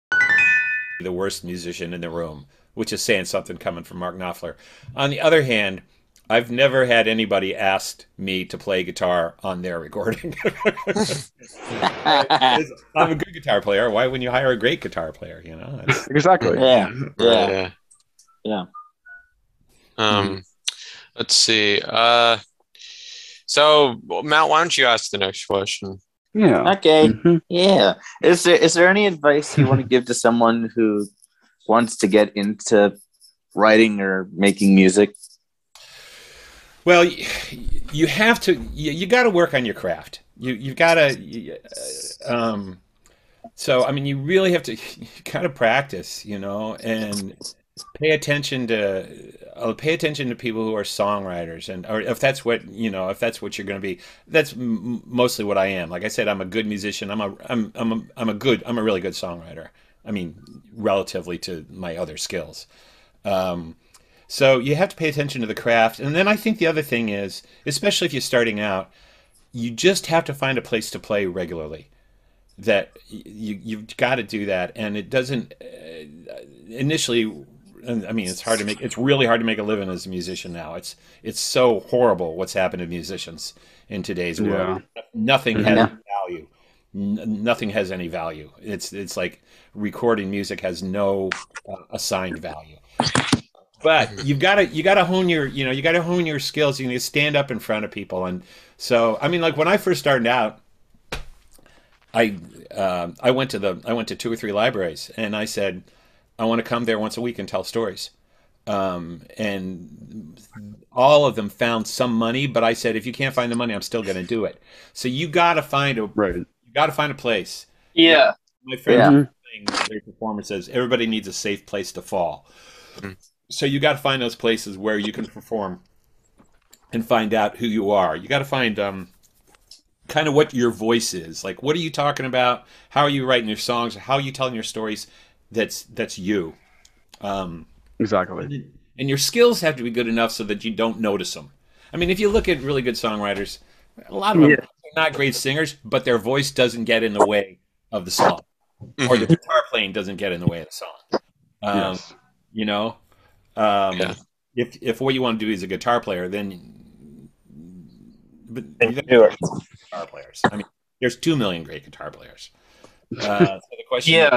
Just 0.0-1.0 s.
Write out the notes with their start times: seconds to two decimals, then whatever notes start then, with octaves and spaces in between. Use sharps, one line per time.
0.12 F#6
0.21 B6
0.29 A6
0.38 D#7